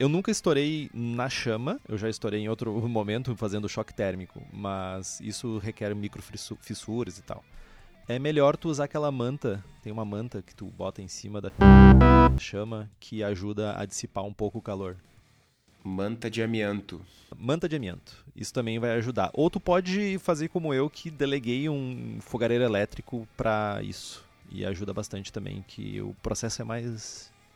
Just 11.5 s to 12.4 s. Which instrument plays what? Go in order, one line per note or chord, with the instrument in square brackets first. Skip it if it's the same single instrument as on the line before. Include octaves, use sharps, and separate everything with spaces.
[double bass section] C2 [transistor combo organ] G2 G3
[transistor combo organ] B3 E4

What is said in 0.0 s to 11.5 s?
Eu nunca estourei na chama, eu já estourei em outro momento fazendo choque térmico, mas isso requer micro fissuras e tal. É melhor tu usar aquela manta, tem uma manta que tu bota em cima da